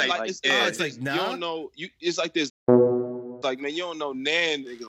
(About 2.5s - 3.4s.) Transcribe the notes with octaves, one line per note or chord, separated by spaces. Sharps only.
B2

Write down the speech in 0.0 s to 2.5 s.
like, Like, it's, Oh, uh, it's like, you don't know. You it's like this.